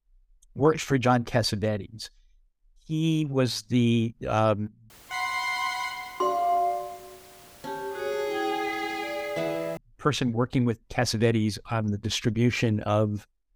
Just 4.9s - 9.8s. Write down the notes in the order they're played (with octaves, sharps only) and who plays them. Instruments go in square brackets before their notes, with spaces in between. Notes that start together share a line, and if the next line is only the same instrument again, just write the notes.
[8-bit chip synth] F#5 B5 C7 [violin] C6
[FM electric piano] F#4 D5 [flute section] F5 [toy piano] C6
[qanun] C#4 [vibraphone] G4 A5
[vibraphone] F#4 C#5 [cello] G#4
[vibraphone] E4 G5
D5
[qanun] E3 E5 F#5